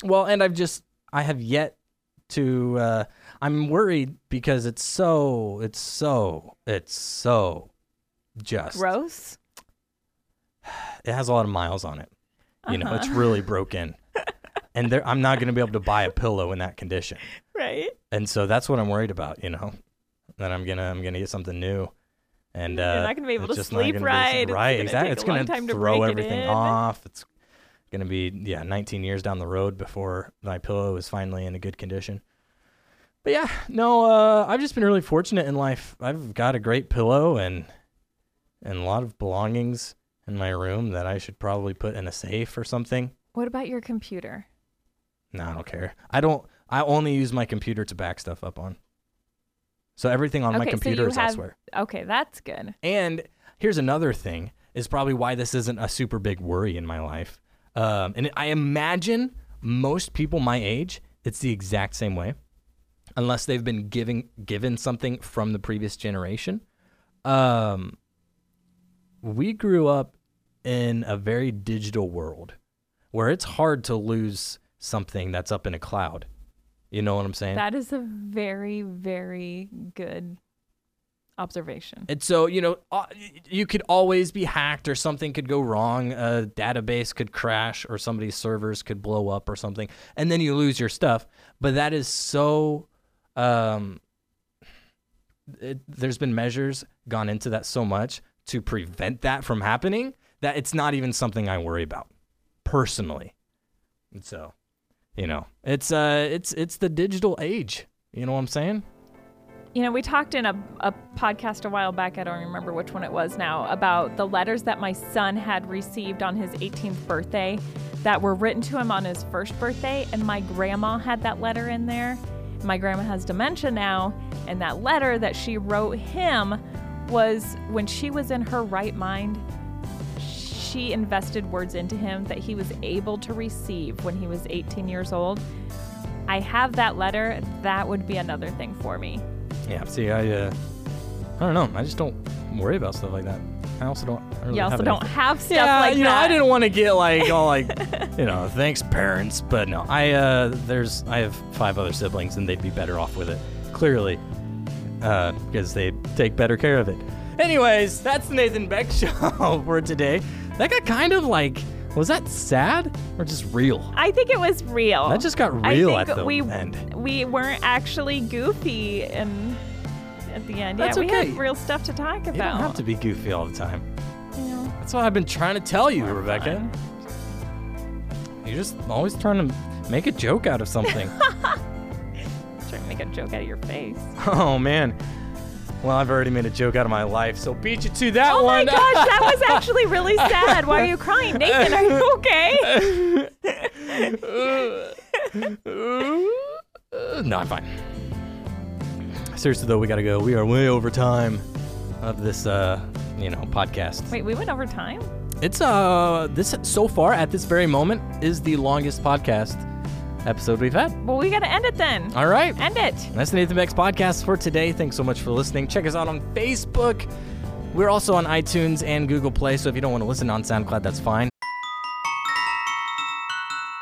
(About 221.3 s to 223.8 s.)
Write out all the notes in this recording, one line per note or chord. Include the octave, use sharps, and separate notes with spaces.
B5 B6
D#6
B5
A#5 C#6 C#7
E6 A#6
B5 B6
A#5
C#6 E6 C#7
E6
E6 E7
E6
C#6 F#6 F#7
E6 F#6 E7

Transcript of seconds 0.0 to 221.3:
Well, and I've just I have yet to uh I'm worried because it's so it's so it's so just Gross. it has a lot of miles on it. You know, it's really broken. And there I'm not going to be able to buy a pillow in that condition. Right. And so that's what I'm worried about, you know. That I'm going to I'm going to get something new. And uh You're not gonna be able to sleep gonna be- right. It's Right, exactly. It's a long going time to throw everything off. It's going to be yeah, 19 years down the road before my pillow is finally in a good condition. But yeah, no, uh, I've just been really fortunate in life. I've got a great pillow and and a lot of belongings in my room that I should probably put in a safe or something. What about your computer? No, I don't care. I don't. I only use my computer to back stuff up on. So everything on my computer so is have. elsewhere. Okay, that's good. And here's another thing: is probably why this isn't a super big worry in my life. Um, and I imagine most people my age, it's the exact same way, unless they've been giving given something from the previous generation. Um, we grew up in a very digital world where it's hard to lose something that's up in a cloud. You know what I'm saying? That is a very, very good observation. And so, you know, uh, you could always be hacked or something could go wrong. A database could crash or somebody's servers could blow up or something. And then you lose your stuff. But that is so. Um, it, there's been measures gone into that so much to prevent that from happening that it's not even something I worry about personally. And so, you know, it's uh it's it's the digital age. You know what I'm saying? You know, we talked in a, a podcast a while back, I don't remember which one it was now, about the letters that my son had received on his 18th birthday that were written to him on his first birthday. And my grandma had that letter in there. My grandma has dementia now. And that letter that she wrote him was when she was in her right mind, she invested words into him that he was able to receive when he was 18 years old. I have that letter. That would be another thing for me. Yeah. See, I uh, I don't know. I just don't worry about stuff like that. I also don't. I really You also have don't anything. have stuff yeah, like you know, that. I didn't want to get like all like, you know, thanks parents, but no, I uh, there's I have five other siblings and they'd be better off with it, clearly, uh, because they take better care of it. Anyways, that's the Nathan Beck show for today. That got kind of like, was that sad or just real? I think it was real. That just got real I real think at the we, end. We weren't actually goofy and at the end. That's yeah, we had real stuff to talk about. You don't have to be goofy all the time. You know, That's what I've been trying to tell you, More Rebecca. fun. You're just always trying to make a joke out of something. trying to make a joke out of your face. oh man. Well, I've already made a joke out of my life, so beat you to that one! Oh my gosh, that was actually really sad. Why are you crying? Nathan, are you okay? No, I'm fine. Seriously though, we gotta go. We are way over time of this, uh, you know, podcast. Wait, we went over time? It's uh, this so far at this very moment is the longest podcast episode we've had. Well, we got to end it then. All right. End it. That's the Nathan Beck's podcast for today. Thanks so much for listening. Check us out on Facebook. We're also on iTunes and Google Play, so if you don't want to listen on SoundCloud, that's fine.